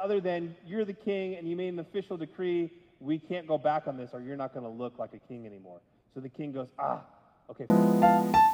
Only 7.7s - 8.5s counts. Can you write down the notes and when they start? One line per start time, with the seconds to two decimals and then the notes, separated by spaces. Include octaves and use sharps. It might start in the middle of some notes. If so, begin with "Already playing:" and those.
Already playing: F3 G#3 B3 E4
8.02 F5 A5
8.34 A5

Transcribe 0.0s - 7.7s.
other than you're the king and you made an official decree. We can't go back on this, or you're not going to look like a king anymore. So the king goes, ah, okay,